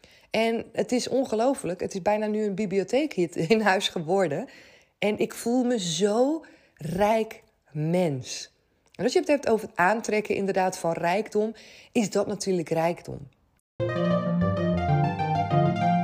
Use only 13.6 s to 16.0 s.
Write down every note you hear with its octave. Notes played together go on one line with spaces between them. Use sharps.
A#2 C5
D#5
F3 D5
D#5
A#2 D5
F3
G2 D5
F3 D#5
F2 F5
D3 F3 G5
G2 A5
D#3 G5
G2 F5
D3 F3 D#5
A2 F5
F5
F3 G5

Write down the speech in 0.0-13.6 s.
En het is ongelooflijk. Het is bijna nu een bibliotheek hier in huis geworden. En ik voel me zo rijk mens. En als je het hebt over het aantrekken inderdaad van rijkdom, is dat natuurlijk rijkdom.